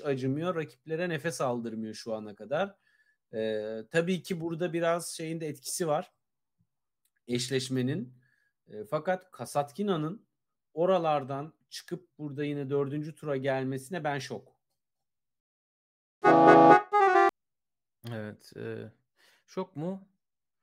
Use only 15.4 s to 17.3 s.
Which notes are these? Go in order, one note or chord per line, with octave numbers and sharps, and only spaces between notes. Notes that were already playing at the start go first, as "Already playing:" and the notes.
E2 C#3 E3 F#4 G#4
F#4 G#4
F#4 G#4
G#4
G4
F#4
F4 G4